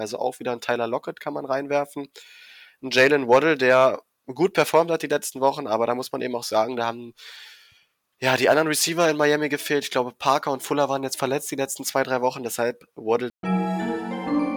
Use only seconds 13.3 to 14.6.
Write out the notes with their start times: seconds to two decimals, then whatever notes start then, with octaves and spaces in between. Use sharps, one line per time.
13.43 F#3 E4 A#4 E5 G#5 D7
13.79 A#3 A4 F#5 A6
14.11 C5 G5
14.26 A#3 C#4 D4 C6
14.39 D7